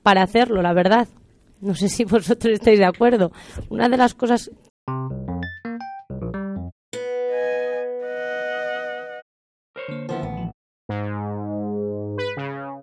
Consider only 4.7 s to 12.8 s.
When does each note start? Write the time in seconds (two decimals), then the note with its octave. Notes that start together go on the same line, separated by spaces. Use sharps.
4.88 C3
5.10 C2
5.28 F2
5.43 A6
5.65 A#3
5.81 G5
6.10 C2
6.22 A#1
6.34 G3
6.57 F2
6.93 B3
7.31 D#5 G#5
8.05 D#5 F#5
9.76 A#4 C5 C#5
9.88 D3 A#3
10.09 D#2 F3 B3 E4
10.23 A1 B3
10.37 F3
10.89 G#2
12.18 B4
12.37 C#3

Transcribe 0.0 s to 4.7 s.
para hacerlo, la verdad. No sé si vosotros estáis de acuerdo. Una de las cosas